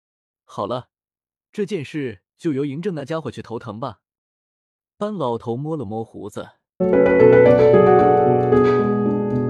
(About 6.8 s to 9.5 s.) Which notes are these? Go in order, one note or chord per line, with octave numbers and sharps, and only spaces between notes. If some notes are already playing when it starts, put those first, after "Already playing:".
Already playing: F#3 A3 A4 C#5
C#4 B4
B4
B2 A4
B4
B3 D5
A4
F#3 G#4
F#4
D4 F#4
B2
B3 G#4
G#3
D4
B2